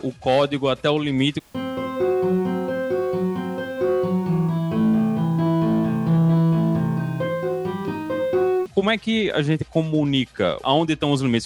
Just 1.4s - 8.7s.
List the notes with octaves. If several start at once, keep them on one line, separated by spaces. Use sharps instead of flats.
C4
C5
F#4
F#3
C4
C5
F#4
F#3
C4
C5
F#4
F#3
E3
E4
A3
C3
E3
E4
A3
C3
E3
E4
A3
C3
D#4
C5
F#4
G3
D#4
C5
F#4